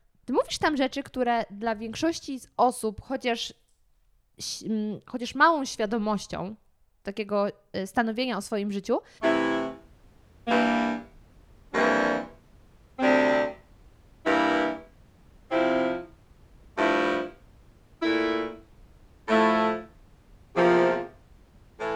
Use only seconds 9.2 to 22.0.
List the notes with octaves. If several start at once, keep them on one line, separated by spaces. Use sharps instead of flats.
C3 E3 A3 E4
G2 E3 A#3
F2 E3 G3 A#3 D4
D2 C3 G3 C4
G2 E3 A#3 E4
C3 F3 C4 E4
G2 F3 A3 E4
A#2 A3 E4
A2 F3 A3 E4
E2 C3 F3 A#3
A2 E3